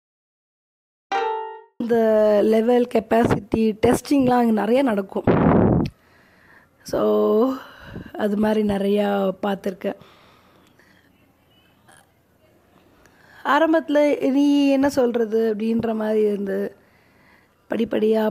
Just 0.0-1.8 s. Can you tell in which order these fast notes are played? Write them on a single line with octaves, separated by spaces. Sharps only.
G4 A#4 A4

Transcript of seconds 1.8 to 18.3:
இந்த லெவல் கெப்பாசிட்டி டெஸ்டிங்லாம் அங்கே நிறைய நடக்கும். ஸோ அது மாதிரி நிறையா பார்த்துருக்கேன். ஆரம்பத்தில் நீ என்ன சொல்கிறது அப்படின்ற மாதிரி இருந்து படிப்படியாக